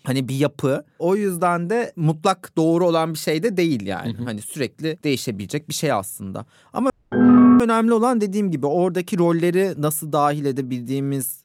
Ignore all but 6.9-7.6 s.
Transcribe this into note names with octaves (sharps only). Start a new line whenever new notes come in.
B2 G#3 B3 G6
E6
D#6
C#6 E6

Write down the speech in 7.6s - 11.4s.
önemli olan dediğim gibi oradaki rolleri nasıl dahil edebildiğimiz